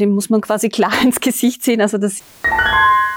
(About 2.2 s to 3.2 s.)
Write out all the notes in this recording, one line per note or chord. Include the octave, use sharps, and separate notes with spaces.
A#6
A5
F#6
G#6
C6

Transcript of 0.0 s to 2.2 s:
dem muss man quasi klar ins Gesicht sehen. Also das